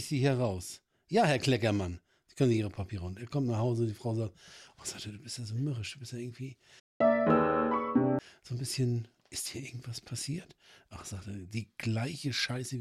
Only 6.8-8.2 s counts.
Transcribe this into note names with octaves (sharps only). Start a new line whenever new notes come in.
A#3 A#4 D5 E5
D#2 G#4 B4 E6
B5 C#6
C3 D4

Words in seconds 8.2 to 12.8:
so ein bisschen, ist hier irgendwas passiert? Ach, sagt er, die gleiche Scheiße